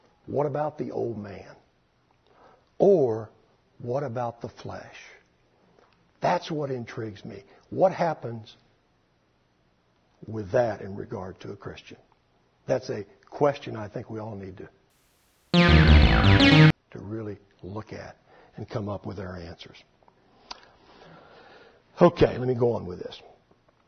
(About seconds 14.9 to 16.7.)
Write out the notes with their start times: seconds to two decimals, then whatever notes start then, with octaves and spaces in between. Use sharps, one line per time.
15.54 F3
15.69 D#2
15.87 D2
16.02 A1
16.24 G2
16.40 C#4
16.52 D#3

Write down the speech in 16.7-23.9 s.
to really look at and come up with our answers. Okay, let me go on with this.